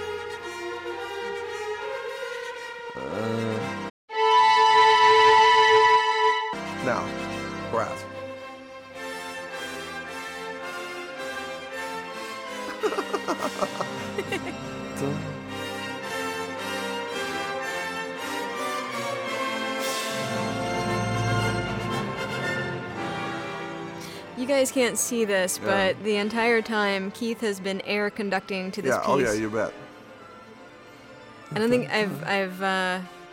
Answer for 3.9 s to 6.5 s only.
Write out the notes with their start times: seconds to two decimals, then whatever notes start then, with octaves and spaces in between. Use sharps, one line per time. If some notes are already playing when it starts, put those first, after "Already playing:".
4.13 A4 B5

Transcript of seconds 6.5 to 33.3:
now, brass. guys can't see this, Yeah. but the entire time Keith has been air conducting to this Yeah, piece. oh yeah, you bet. I don't think I've I've uh,